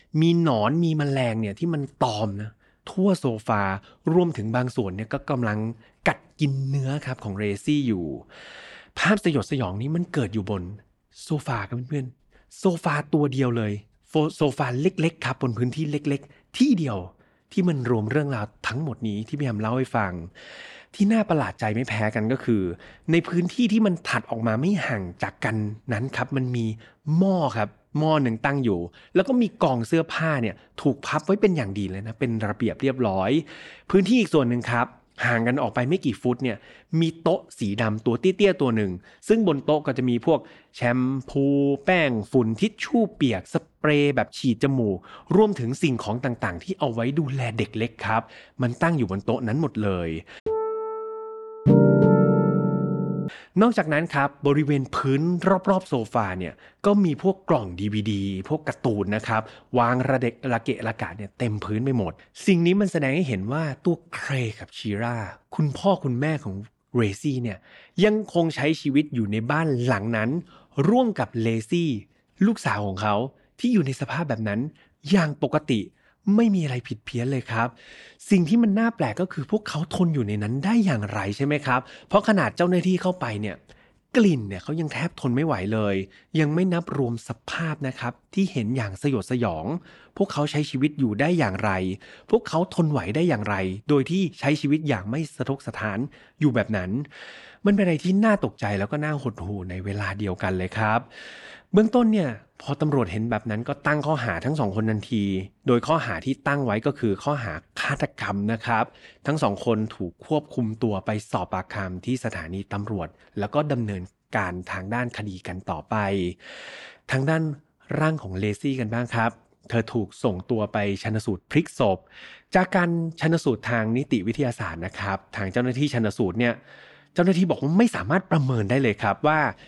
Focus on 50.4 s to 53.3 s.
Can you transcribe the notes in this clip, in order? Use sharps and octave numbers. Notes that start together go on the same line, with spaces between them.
A4
C#3 E3 G3 A#3 D4 A#4
F#3 A4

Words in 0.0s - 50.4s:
มีหนอนมีแมลงเนี่ยที่มันตอมนะทั่วโซฟารวมถึงบางส่วนเนี่ยก็กำลังกัดกินเนื้อครับของเรซี่อยู่ภาพสยดสยองนี้มันเกิดอยู่บนโซฟาครับเพื่อนๆโซฟาตัวเดียวเลยโซฟาเล็กๆครับบนพื้นที่เล็ก ๆ ที่เดียวที่มันรวมเรื่องราวทั้งหมดนี้ที่พี่แอมเล่าให้ฟังที่น่าประหลาดใจไม่แพ้กันก็คือในพื้นที่ที่มันถัดออกมาไม่ห่างจากกันนั้นครับ มันมีหม้อครับหม้อหนึ่งตั้งอยู่แล้วก็มีกองเสื้อผ้าเนี่ยถูกพับไว้เป็นอย่างดีเลยนะเป็นระเบียบเรียบร้อยพื้นที่อีกส่วนหนึ่งครับห่างกันออกไปไม่กี่ฟุตเนี่ยมีโต๊ะสีดำตัวเตี้ยๆตัวหนึ่งซึ่งบนโต๊ะก็จะมีพวกแชมพูแป้งฝุ่นทิชชู่เปียกสเปรย์แบบฉีดจมูกรวมถึงสิ่งของต่างๆ ที่เอาไว้ดูแลเด็กเล็กครับมันตั้งอยู่บนโต๊ะนั้นหมดเลย